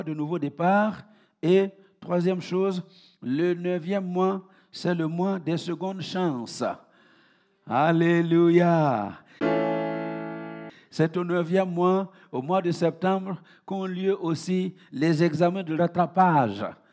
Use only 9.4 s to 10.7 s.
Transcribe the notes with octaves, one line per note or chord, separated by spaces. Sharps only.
E3 A3 C#4 F4